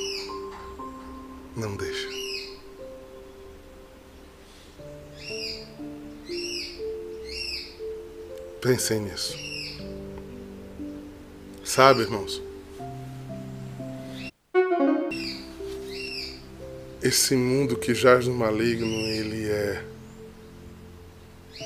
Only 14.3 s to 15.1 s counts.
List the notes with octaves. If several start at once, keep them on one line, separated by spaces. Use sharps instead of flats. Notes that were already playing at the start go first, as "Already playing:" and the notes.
F#4
F4
C#4
D#4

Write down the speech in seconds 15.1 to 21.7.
Esse mundo que jaz no maligno, ele é